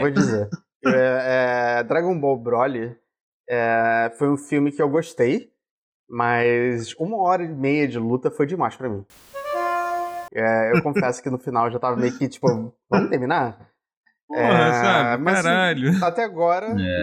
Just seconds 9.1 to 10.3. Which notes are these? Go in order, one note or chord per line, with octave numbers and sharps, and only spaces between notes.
C#5
D5
F4